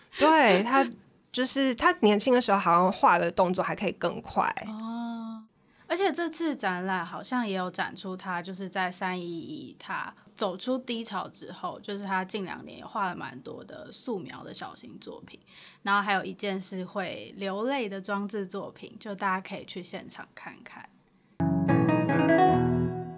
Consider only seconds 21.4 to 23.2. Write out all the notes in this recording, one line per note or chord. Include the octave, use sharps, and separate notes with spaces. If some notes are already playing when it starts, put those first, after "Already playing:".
Already playing: F#2 C#3 E3
B1 A2 E3 C#4
D#4
C#2 C#3 E3 C#4
D#4
E4
F#4
E2 B2